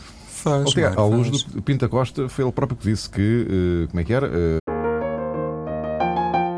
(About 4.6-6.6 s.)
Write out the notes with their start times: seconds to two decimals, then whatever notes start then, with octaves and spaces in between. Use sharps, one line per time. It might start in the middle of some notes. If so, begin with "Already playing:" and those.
4.67 D#2 G#4
4.84 A#4
5.01 D#2 C#5
5.18 C5
5.34 D#3 C5
5.67 D#2 D#5
5.84 D#5
6.00 F3 G5
6.16 G#5
6.34 F3 G5